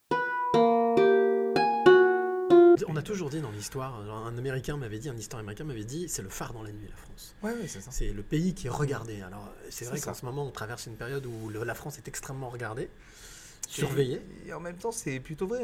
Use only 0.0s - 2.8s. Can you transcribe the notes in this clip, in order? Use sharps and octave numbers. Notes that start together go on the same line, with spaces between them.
B4
A#3
G4
G#5
F#4
F4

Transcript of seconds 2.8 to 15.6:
on, a toujours dit dans l'histoire, un américain m'avait dit, un historien américain m'avait dit, c'est le phare dans la nuit, la France. Ouais, ouais, c'est ça. C'est le pays qui est regardé. Alors, c'est vrai qu'en ce moment, on traverse une période où le- la France est extrêmement regardée, surveillée. Et, et en même temps, c'est plutôt vrai.